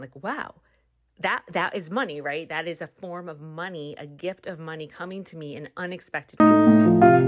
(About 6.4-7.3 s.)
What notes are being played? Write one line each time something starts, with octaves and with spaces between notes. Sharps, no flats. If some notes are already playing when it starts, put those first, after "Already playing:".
Already playing: A2 D#4
A3
A2
F3
C3 F4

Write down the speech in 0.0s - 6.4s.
Like, wow, that that is money, right? That is a form of money, a gift of money coming to me in unexpected